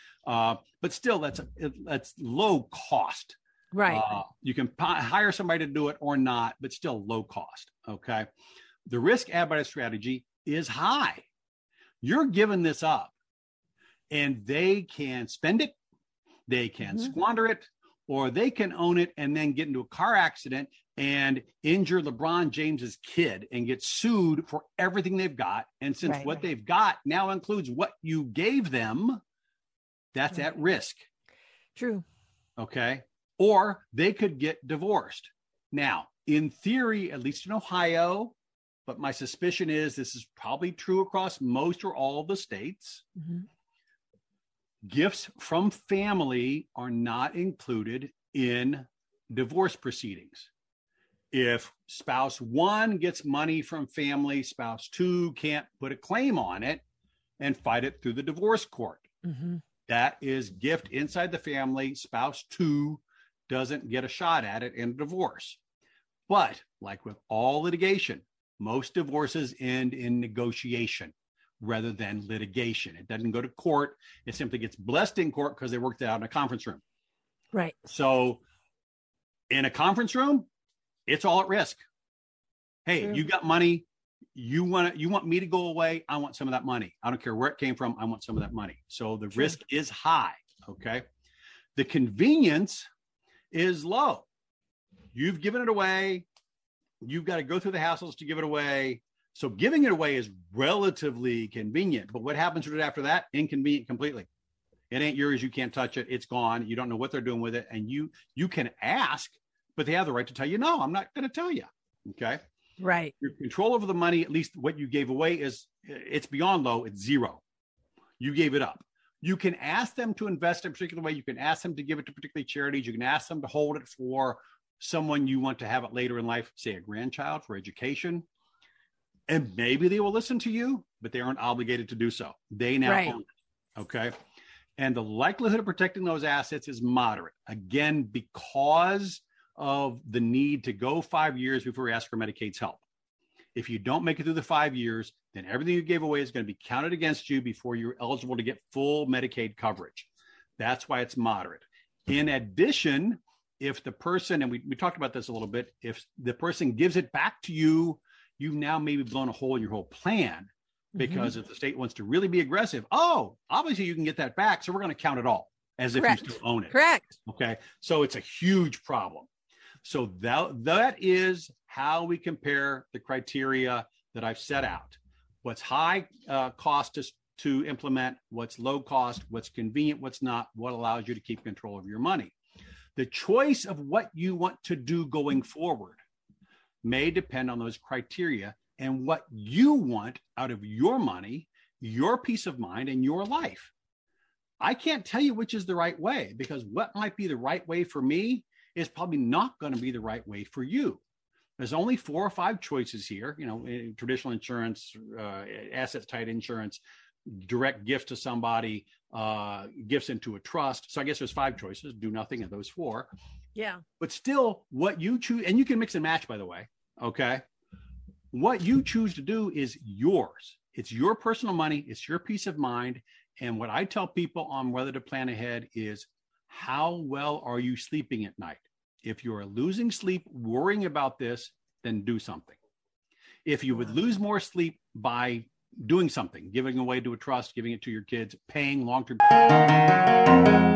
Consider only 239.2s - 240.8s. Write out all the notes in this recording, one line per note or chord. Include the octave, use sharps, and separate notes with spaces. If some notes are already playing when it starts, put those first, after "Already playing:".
Already playing: G#5
A#3
D#3 F#5
D#3
F#3
A#3
F2
G#3